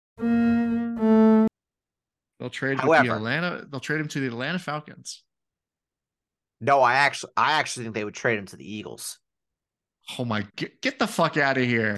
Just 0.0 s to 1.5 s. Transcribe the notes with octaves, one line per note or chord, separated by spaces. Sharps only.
A#3
A3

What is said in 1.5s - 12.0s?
They'll trade However, the Atlanta. They'll trade him to the Atlanta Falcons. No, I actually, I actually think they would trade him to the Eagles. Oh my! Get, get the fuck out of here.